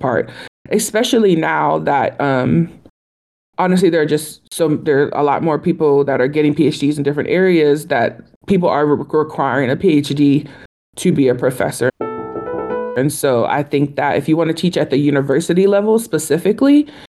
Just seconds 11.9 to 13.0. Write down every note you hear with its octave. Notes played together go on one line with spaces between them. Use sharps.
B2 A4
C2
C2 A4
B4
C2
A4
A3 B4